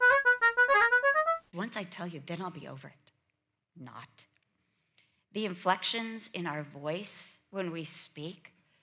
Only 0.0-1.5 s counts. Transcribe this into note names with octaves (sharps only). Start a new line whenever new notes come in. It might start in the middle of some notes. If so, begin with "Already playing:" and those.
B4
C#5
B4
A#4
B4
C#5
G#4
A#4
B4
C#5
D#5
E5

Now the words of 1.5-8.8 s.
once I tell you, then I'll be over it. Not. The inflections in our voice when we speak.